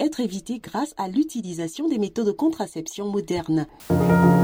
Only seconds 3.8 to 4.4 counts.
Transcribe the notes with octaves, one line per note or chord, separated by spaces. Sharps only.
F2 C#3 F3 A#4
G#4
A#4
C#3 F3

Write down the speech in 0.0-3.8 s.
être évités grâce à l'utilisation des méthodes de contraception modernes.